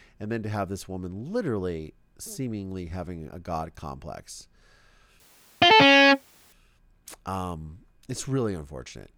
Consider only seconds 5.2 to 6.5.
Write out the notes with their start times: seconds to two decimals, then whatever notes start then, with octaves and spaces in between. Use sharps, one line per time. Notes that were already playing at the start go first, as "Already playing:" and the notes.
5.62 F4
5.71 A4
5.80 C#4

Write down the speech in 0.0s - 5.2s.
And then to have this woman literally seemingly having a god complex.